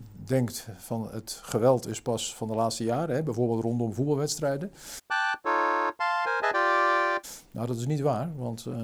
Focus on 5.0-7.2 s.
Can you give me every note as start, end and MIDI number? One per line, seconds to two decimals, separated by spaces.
5.11 5.34 79
5.11 5.34 81
5.11 5.34 86
5.11 5.34 90
5.45 5.89 63
5.45 5.89 65
5.45 5.89 69
5.45 5.89 73
6.00 6.25 77
6.00 6.25 81
6.00 6.25 84
6.26 6.40 70
6.26 6.40 72
6.26 6.40 80
6.42 6.51 68
6.42 6.51 71
6.42 6.51 75
6.42 6.51 76
6.42 6.51 80
6.42 6.51 81
6.54 7.17 65
6.54 7.17 67
6.54 7.17 74
6.54 7.17 79